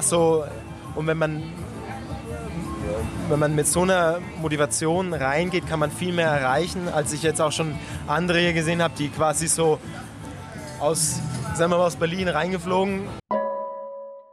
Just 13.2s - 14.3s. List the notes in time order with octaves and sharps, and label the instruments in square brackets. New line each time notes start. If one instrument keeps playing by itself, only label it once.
[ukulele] C#5 D#5 B5